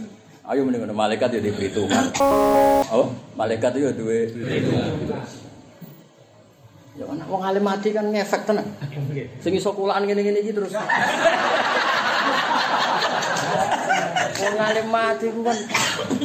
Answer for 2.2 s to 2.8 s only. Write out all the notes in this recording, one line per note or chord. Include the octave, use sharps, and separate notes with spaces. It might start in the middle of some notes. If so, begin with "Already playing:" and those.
Already playing: C#4
G#3
C#4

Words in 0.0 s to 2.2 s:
Ayo mending malaikat ya diperhitungan.